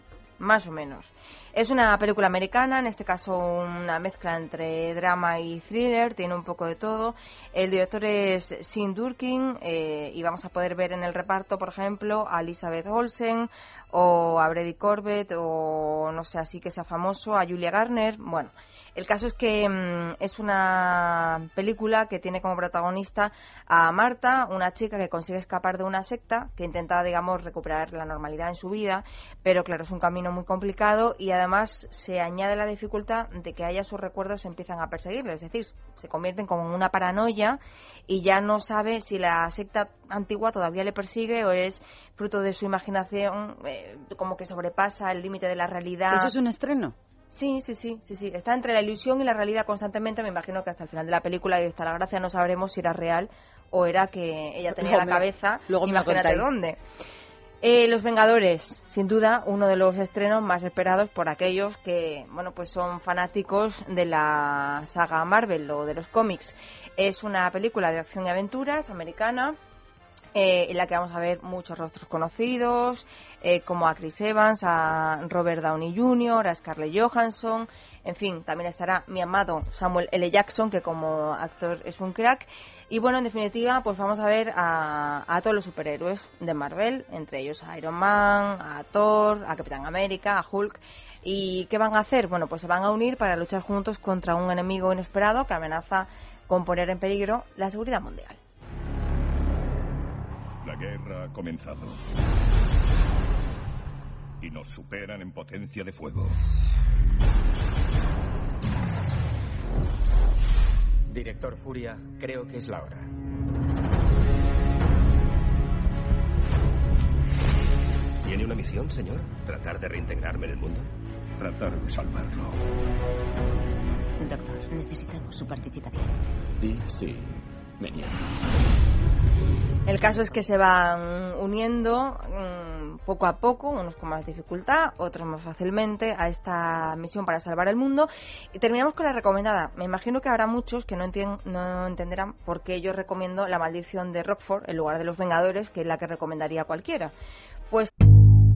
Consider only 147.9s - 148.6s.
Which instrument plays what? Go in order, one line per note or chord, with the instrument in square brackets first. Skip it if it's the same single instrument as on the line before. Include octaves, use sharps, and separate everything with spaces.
[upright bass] G#1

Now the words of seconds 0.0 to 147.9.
más o menos. Es una película americana, en este caso una mezcla entre drama y thriller, tiene un poco de todo. El director es Sean Durkin eh, y vamos a poder ver en el reparto, por ejemplo, a Elizabeth Olsen o a Brady Corbett o no sé, así que sea famoso, a Julia Garner. Bueno, el caso es que mm, es una película que tiene como protagonista a Marta, una chica que consigue escapar de una secta, que intenta, digamos, recuperar la normalidad en su vida, pero claro, es un camino muy complicado y además se añade la dificultad de que haya sus recuerdos empiezan a perseguirle, es decir, se convierten como en una paranoia y ya no sabe si la secta antigua todavía le persigue o es fruto de su imaginación, eh, como que sobrepasa el límite de la realidad. ¿Eso es un estreno? Sí, sí, sí, sí, sí. Está entre la ilusión y la realidad constantemente. Me imagino que hasta el final de la película y hasta la gracia no sabremos si era real o era que ella tenía Luego la cabeza. luego me lo imagínate dónde. Eh, Los Vengadores, sin duda, uno de los estrenos más esperados por aquellos que, bueno, pues son fanáticos de la saga Marvel o de los cómics. Es una película de acción y aventuras americana eh, en la que vamos a ver muchos rostros conocidos, eh, como a Chris Evans, a Robert Downey Jr., a Scarlett Johansson, en fin, también estará mi amado Samuel L. Jackson, que como actor es un crack. Y bueno, en definitiva, pues vamos a ver a, a todos los superhéroes de Marvel, entre ellos a Iron Man, a Thor, a Capitán América, a Hulk. ¿Y qué van a hacer? Bueno, pues se van a unir para luchar juntos contra un enemigo inesperado que amenaza con poner en peligro la seguridad mundial. La guerra ha comenzado. Y nos superan en potencia de fuego. Director Furia, creo que es la hora. ¿Tiene una misión, señor? ¿Tratar de reintegrarme en el mundo? Tratar de salvarlo. Doctor, necesitamos su participación. Sí. Me niego. El caso es que se van uniendo mm, poco a poco, unos con más dificultad, otros más fácilmente, a esta misión para salvar el mundo. Y terminamos con la recomendada. Me imagino que habrá muchos que no, entien- no entenderán por qué yo recomiendo La maldición de Rockford en lugar de Los Vengadores, que es la que recomendaría cualquiera. Pues